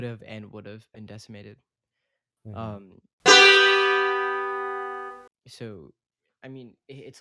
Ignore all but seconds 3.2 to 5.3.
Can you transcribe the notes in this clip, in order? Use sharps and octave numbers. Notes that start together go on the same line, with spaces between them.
B3 G4 B4